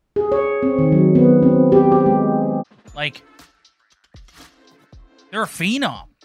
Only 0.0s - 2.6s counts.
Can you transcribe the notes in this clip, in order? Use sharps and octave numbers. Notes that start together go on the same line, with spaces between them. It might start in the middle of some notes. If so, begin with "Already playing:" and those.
G#4
C#5
C4
D#3
F#3
B3
C4
G4
G4
G#3